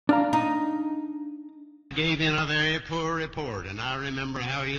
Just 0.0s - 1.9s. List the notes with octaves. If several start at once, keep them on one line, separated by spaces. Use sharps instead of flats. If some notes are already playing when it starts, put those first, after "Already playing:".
D4 F5 A#5
D#4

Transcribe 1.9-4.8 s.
gave in a very poor report, and I remember how he